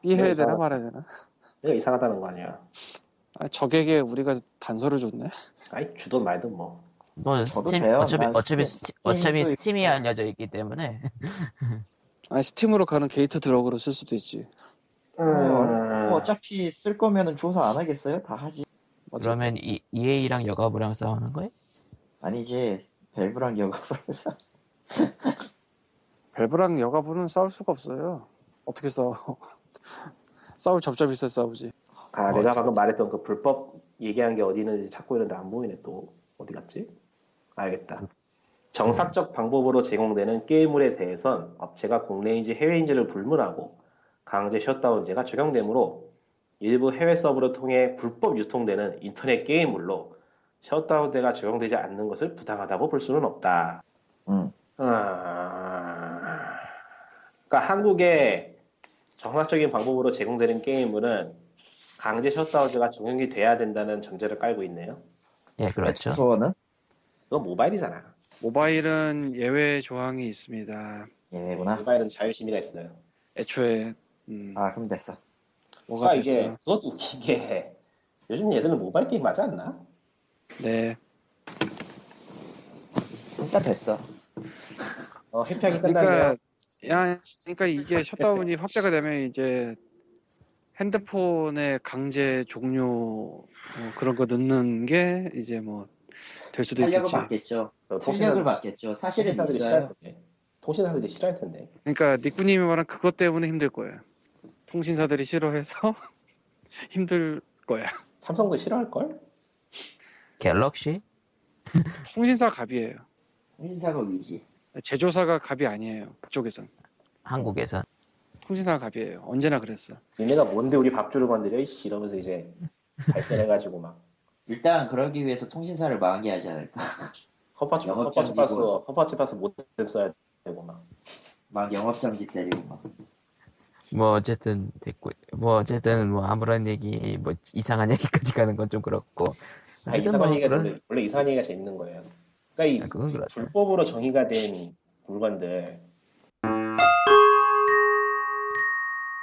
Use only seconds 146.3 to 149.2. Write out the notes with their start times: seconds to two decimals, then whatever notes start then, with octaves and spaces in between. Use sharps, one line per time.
146.44 A2
146.78 F5 D#6 C7 E7
147.07 G#4 C6 C#6 G6
147.68 A#6
148.55 A#6